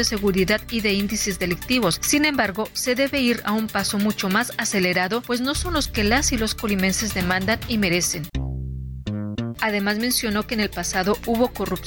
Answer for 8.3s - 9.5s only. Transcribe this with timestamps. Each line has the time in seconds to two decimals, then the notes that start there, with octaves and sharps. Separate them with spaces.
8.35 C2
9.07 G#2
9.38 A#2